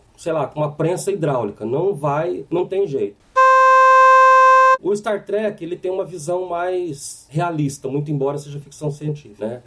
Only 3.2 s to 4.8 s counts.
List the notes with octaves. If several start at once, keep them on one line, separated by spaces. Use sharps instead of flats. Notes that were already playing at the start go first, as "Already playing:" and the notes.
C5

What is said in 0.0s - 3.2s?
sei lá, com uma prensa hidráulica. Não vai, não tem jeito.